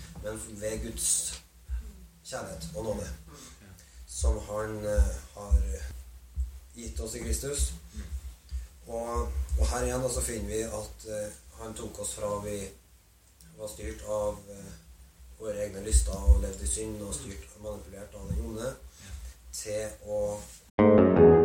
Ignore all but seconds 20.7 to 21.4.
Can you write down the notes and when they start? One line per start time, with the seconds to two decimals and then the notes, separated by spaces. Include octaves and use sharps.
20.79 G#2 A3
20.98 F#2
21.16 E2 G#4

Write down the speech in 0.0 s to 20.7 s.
men ved Guds kjærlighet og nåde, som Han eh, har gitt oss i Kristus. Og, og her igjen så finner vi at eh, han tok oss fra vi var styrt av våre egne lyster og levde i synd og styrt og manipulert av den onde, til å